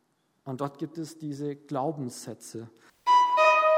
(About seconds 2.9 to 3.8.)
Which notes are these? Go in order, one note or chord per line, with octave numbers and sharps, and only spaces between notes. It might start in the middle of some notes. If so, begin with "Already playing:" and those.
B5
D#5